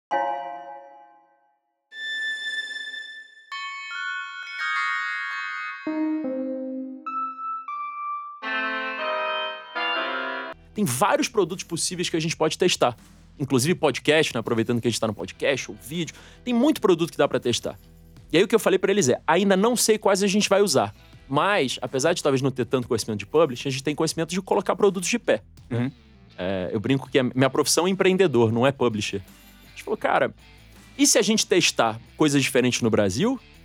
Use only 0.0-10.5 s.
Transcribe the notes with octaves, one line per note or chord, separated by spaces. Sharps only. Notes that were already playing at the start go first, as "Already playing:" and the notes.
E4 C#5 F5 G#5 C6
A6
C#6 A6 C#7 G7
F6 F#6
F#6 C#7
D#6 F6 G6 G#6 A#6 C#7
C#6 F6 A6 A#6 C7
C#6 A6
D#4
C4
E6
D6
A3 C4
D#3 G3 C4 D#5
E3 B3 D5 F5
F#2 C3 F#3 C4 E4 F4